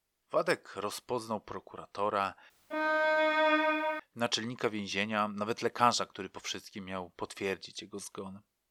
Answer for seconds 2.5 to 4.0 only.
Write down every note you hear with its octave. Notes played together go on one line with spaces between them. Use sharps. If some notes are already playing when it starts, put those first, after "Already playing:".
D#4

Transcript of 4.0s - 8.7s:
naczelnika więzienia, nawet lekarza, który po wszystkim miał potwierdzić jego zgon.